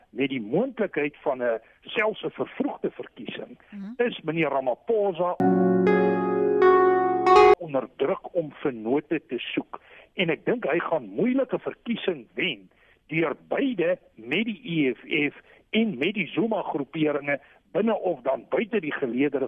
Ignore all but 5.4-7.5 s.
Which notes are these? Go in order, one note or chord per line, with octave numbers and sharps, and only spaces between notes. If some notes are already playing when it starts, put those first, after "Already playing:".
Already playing: A#2 F#3 C#4 F4 F#4
G#4
F#4
F#4
G#4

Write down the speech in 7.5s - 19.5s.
onder druk om vennote te soek en ek dink hy gaan moeilike verkiesing wen deur beide met die EFF en met die Zuma groeperinge binne of dan buite die geleedere